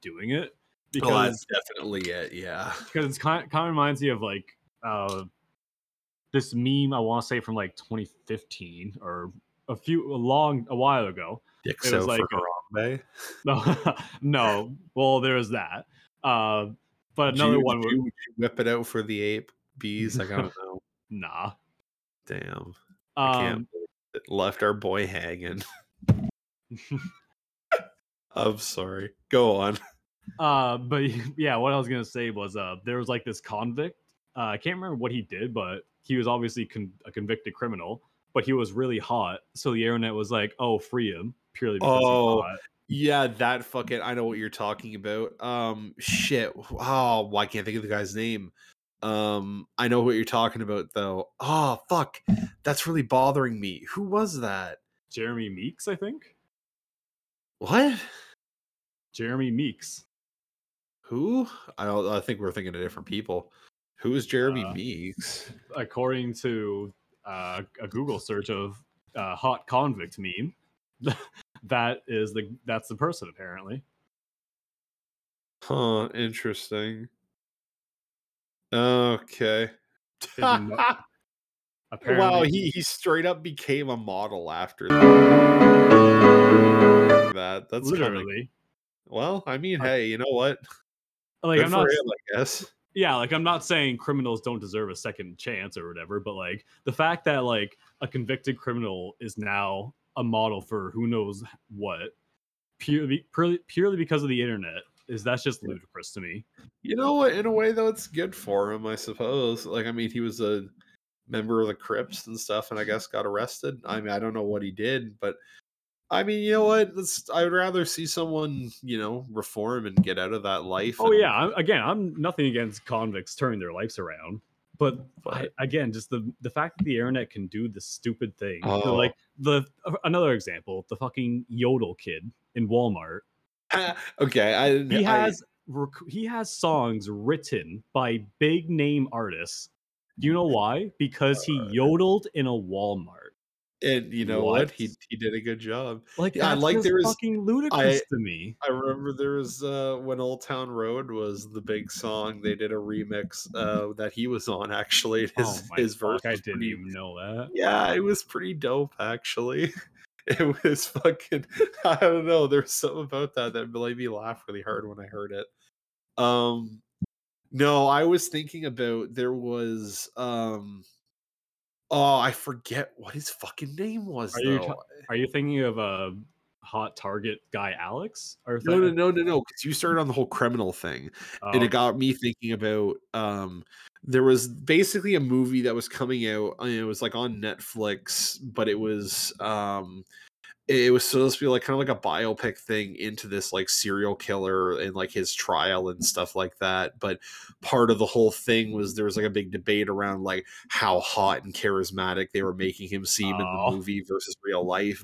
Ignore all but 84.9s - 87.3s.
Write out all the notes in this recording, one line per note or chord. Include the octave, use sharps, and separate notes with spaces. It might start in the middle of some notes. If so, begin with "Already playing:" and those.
Already playing: D2 D5
C#3 G#3 B3
D2
C#3 G#3 B3
A2 C#5
G#3 B3
A2
G#3 B3
D5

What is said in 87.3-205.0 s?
that. That's literally. Kinda, well, I mean, hey, you know what? Like Good I'm not, him, I guess. Yeah, like I'm not saying criminals don't deserve a second chance or whatever, but like the fact that like a convicted criminal is now a model for who knows what, purely purely, purely because of the internet, is that's just ludicrous to me. You know what? In a way, though, it's good for him, I suppose. Like, I mean, he was a member of the Crips and stuff, and I guess got arrested. I mean, I don't know what he did, but I mean, you know what? Let's, I would rather see someone, you know, reform and get out of that life. Oh and, yeah, again, I'm nothing against convicts turning their lives around, but, I, again, just the the fact that the internet can do this stupid thing, oh. like the another example, the fucking yodel kid in Walmart. okay, I he has. Rec- he has songs written by big name artists do you know why? Because he uh, yodeled in a Walmart. And you know what? what? He he did a good job. Like yeah, like there was fucking ludicrous I, to me. I remember there was uh, when Old Town Road was the big song. They did a remix uh, that he was on. Actually, his oh his verse. I didn't pretty, even know that. Yeah, it was pretty dope. Actually, it was fucking. I don't know. There's something about that that made me laugh really hard when I heard it. Um, no, I was thinking about there was um oh, I forget what his fucking name was. Are you are you thinking of a hot target guy Alex? Or no, no, no, no, no, because you started on the whole criminal thing. Oh. And it got me thinking about um there was basically a movie that was coming out and it was like on Netflix, but it was um it was supposed to be like kind of like a biopic thing into this like serial killer and like his trial and stuff like that. But part of the whole thing was there was like a big debate around like how hot and charismatic they were making him seem in Oh. the movie versus real life.